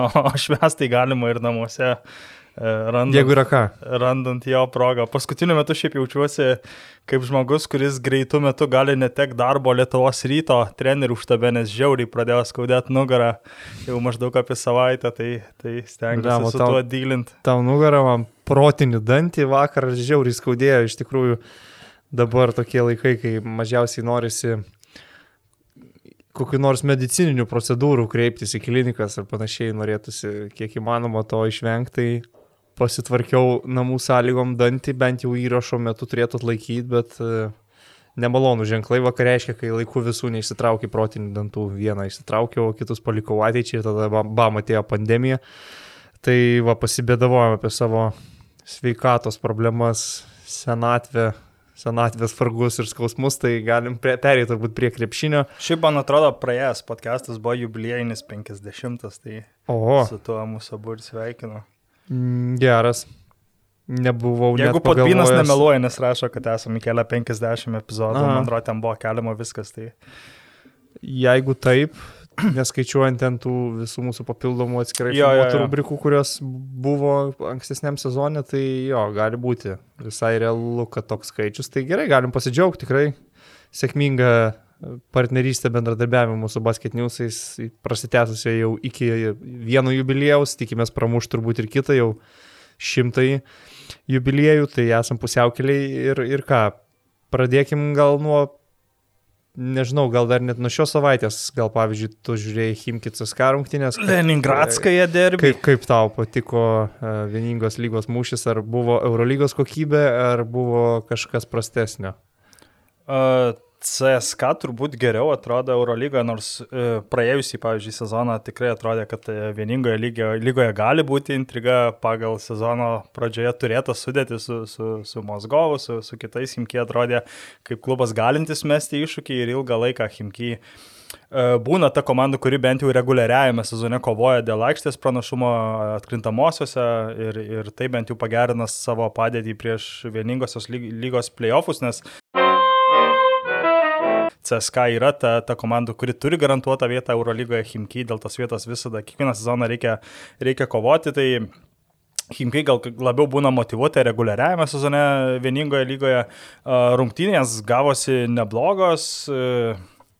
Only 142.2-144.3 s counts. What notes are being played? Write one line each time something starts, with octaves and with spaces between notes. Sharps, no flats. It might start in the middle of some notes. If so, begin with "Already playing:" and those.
F#2 F#3 C4 C5
D#2 D#3 G3 B3
E2 B2 F#3 B4
E4
D#4
E2 B2 F#3 A3 C4 E4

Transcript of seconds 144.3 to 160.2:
CSK yra ta, ta komanda, kuri turi garantuotą vietą Eurolygoje Himki, dėl tos vietos visada kiekvieną sezoną reikia, reikia kovoti. Tai Himkai gal labiau būna motivuoti reguliariajame sezone vieningoje lygoje. Rungtynės gavosi neblogos.